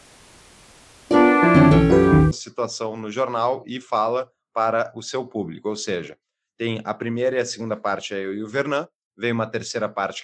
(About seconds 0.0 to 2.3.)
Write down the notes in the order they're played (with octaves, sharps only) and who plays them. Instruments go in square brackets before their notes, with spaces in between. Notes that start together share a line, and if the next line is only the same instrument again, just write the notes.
[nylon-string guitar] B3 A#4 D5 [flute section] D4 [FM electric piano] F4
[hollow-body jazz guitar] F3 E4
[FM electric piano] F#2 D3 D#3 [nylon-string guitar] C4 C#4
[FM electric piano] B1 E3 [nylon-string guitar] C#4 A4 G5
[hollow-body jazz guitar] F#2 [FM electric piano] F4 B4 [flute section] G4
[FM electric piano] A1 D#2 D#3